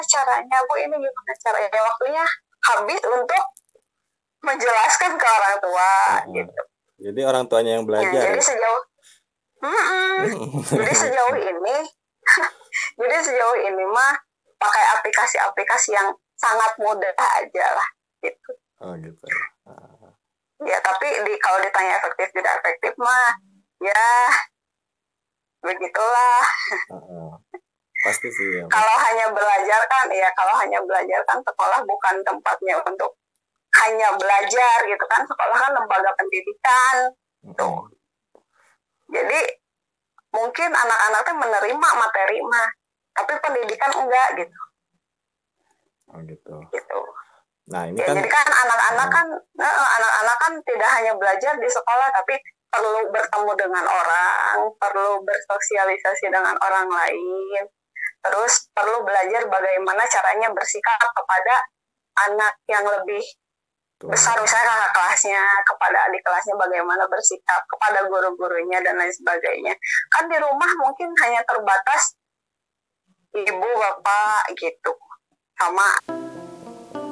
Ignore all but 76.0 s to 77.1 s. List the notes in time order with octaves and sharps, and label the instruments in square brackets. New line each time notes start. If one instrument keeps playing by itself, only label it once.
[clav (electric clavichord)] C3 E4
F3
A#3
C3 D4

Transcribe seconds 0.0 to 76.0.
caranya bu ini gimana caranya waktunya habis untuk menjelaskan ke orang tua Mhm. gitu Jadi orang tuanya yang Ya, belajar. jadi ya? sejauh Mm-mm. jadi sejauh ini jadi sejauh ini mah pakai aplikasi-aplikasi yang sangat mudah aja lah gitu oh gitu. Ah, ya tapi di kalau ditanya efektif tidak efektif mah ya begitulah. Ah, ah. Pasti sih ya. kalau hanya belajar kan ya kalau hanya belajar kan sekolah bukan tempatnya untuk hanya belajar gitu kan. Sekolah kan lembaga pendidikan. Mm, jadi mungkin anak-anak tuh menerima materi mah tapi pendidikan enggak gitu. Oh gitu. gitu. Nah ini Ya, kan jadi kan anak-anak kan eh, anak-anak kan tidak hanya belajar di sekolah tapi perlu bertemu dengan orang, perlu bersosialisasi dengan orang lain, terus perlu belajar bagaimana caranya bersikap kepada anak yang lebih tuh. besar misalnya kakak kelasnya, kepada adik kelasnya bagaimana bersikap, kepada guru-gurunya dan lain sebagainya. Kan di rumah mungkin hanya terbatas ibu, bapak gitu sama